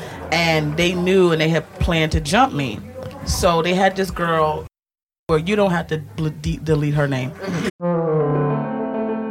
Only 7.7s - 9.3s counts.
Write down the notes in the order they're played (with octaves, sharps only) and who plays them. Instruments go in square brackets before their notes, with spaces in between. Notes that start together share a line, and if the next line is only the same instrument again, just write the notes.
[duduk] F3
E3
D#3
[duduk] D3 [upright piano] C4
[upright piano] F#3
A3
C4
A3
A3
A3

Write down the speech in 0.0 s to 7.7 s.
and they knew and they had planned to jump me. So they had this girl where you don't have to de- delete her name